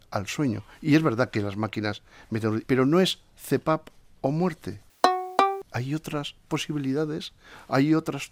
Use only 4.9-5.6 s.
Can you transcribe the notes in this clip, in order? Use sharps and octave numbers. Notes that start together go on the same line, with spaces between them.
F#4
G4